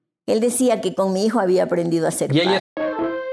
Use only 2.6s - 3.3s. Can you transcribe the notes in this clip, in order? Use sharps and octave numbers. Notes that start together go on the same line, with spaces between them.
D#4 C#5 D#5
C5
A4
E4 C5 E5